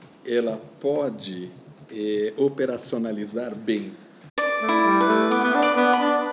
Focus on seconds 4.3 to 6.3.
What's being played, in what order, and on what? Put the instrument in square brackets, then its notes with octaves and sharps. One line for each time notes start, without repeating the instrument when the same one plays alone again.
[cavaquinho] D5
[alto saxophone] A3
[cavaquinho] E4
[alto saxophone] G3
[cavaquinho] B4
[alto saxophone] A3
[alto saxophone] B3 [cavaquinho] D6
[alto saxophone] B3
D4
[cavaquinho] D5
[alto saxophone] B3
[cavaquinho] B5
[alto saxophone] D4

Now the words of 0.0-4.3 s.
ela pode é, operacionalizar bem